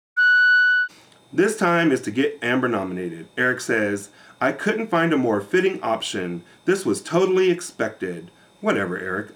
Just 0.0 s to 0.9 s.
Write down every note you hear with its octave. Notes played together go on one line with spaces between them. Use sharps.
F#6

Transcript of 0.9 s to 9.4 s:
This time is to get Amber nominated. Eric says, I couldn't find a more fitting option. This was totally expected. Whatever, Eric.